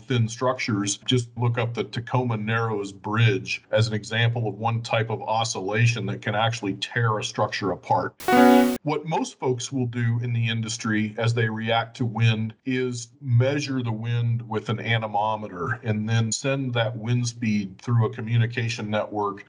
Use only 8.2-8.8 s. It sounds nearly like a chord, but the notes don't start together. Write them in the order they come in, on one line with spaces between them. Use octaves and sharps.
F#4 B3 C#4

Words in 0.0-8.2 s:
thin structures, structures, just look up the Tacoma Narrows Bridge as an example of one type of oscillation that can actually tear a structure apart.